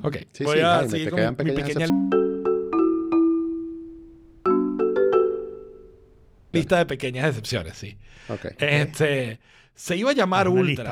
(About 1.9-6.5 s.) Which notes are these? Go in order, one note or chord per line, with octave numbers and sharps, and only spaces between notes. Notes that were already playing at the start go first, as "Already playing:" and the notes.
Already playing: G3 C#4
F#4 A4
F#4 A4
E4
F#4
E4
G3 B3 D4 F#4
F#4 A4
G4 B4
F#4 A4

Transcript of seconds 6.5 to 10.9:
lista de pequeñas excepciones, sí. Ok. Este, se iba a llamar Una Ultra.